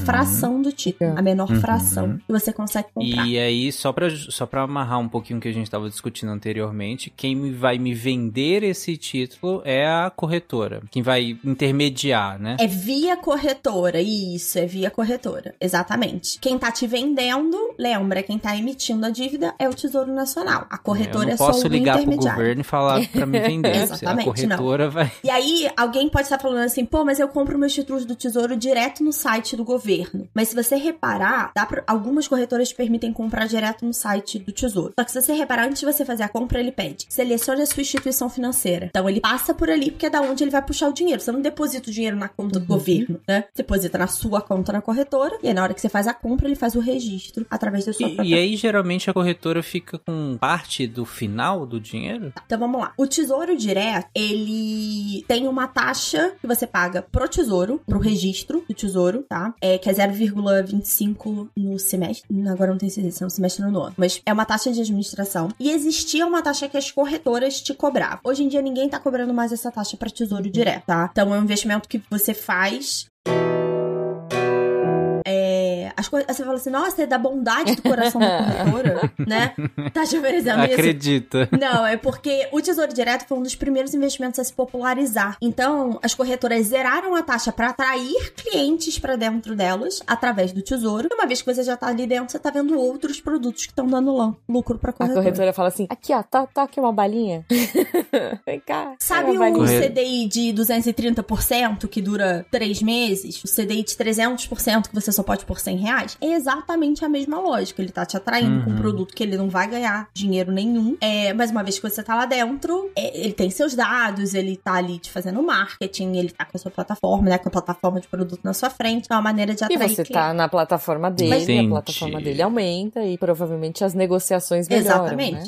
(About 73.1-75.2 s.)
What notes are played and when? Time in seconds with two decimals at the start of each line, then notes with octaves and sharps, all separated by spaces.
73.26 B2 E3 G3 D#4 A4
74.31 B2 G3 B3
74.83 E3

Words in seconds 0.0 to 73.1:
fração do título. A menor Uhum. fração que você consegue comprar. E aí, só pra, só pra amarrar um pouquinho o que a gente tava discutindo anteriormente, quem vai me vender esse título é a corretora. Quem vai intermediar, né? É via corretora, isso, é via corretora, exatamente. Quem tá te vendendo, lembra, quem tá emitindo a dívida é o Tesouro Nacional. A corretora Eu é não só posso o ligar pro intermediário. governo e falar pra me vender. Exatamente, a corretora vai. E aí, alguém pode estar falando assim, pô, mas eu compro meus títulos do Tesouro direto no site do governo. Mas se você reparar, dá pra, algumas corretoras te permitem comprar direto no site do Tesouro. Só que se você reparar, antes de você fazer a compra, ele pede, selecione a sua instituição financeira. Então ele passa por ali, porque é da onde ele vai puxar o dinheiro. Você não deposita o dinheiro na conta do governo, né? Deposita na sua conta na corretora, e aí na hora que você faz a compra, ele faz o registro através da sua E, e aí, geralmente, a corretora fica com parte do final do dinheiro? Então vamos lá. O Tesouro Direto, ele tem uma taxa que você paga pro Tesouro, pro registro do Tesouro, tá? É que é 0,25 no semestre. Agora não tenho certeza se é no semestre ou no ano. Mas é uma taxa de administração. E existia uma taxa que as corretoras te cobravam. Hoje em dia ninguém tá cobrando mais essa taxa pra Tesouro Direto, tá? Então é um investimento que você faz.